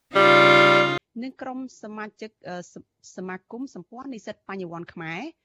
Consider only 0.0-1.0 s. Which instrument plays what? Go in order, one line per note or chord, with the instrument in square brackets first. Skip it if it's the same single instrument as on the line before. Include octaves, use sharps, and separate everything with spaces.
[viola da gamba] C#3 D#4 F4 [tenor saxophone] G3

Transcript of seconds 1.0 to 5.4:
និងក្រុមសមាជិកសមាគមសម្ព័ន្ធនិស្សិតបញ្ញវន្តខ្មែរ